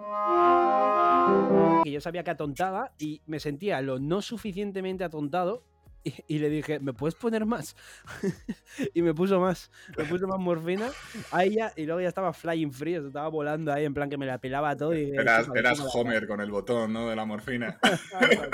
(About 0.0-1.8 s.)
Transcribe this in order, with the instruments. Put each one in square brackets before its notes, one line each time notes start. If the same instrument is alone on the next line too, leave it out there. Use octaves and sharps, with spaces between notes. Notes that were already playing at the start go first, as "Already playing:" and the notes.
Already playing: [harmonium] G#3
G#4
F4
C4
G#3
G#4
F4
C4
[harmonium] E3 [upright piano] G3
[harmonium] E3
[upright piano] G3
[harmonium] E4